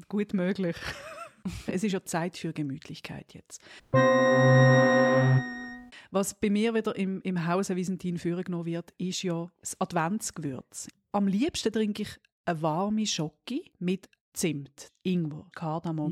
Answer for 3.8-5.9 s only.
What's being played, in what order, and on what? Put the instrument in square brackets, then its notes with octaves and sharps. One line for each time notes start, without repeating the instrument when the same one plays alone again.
[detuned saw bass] C3 [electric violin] B3 A#6 [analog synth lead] C5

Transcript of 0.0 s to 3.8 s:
Gut möglich. es ist ja Zeit für Gemütlichkeit jetzt.